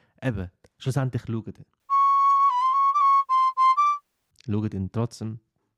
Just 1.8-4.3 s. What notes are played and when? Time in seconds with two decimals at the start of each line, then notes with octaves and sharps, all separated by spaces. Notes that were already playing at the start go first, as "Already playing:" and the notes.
1.89 C#6
2.50 B5
2.61 C6
2.73 C#6
2.94 D6
3.00 C#6
3.29 C6
3.57 C6
3.77 D6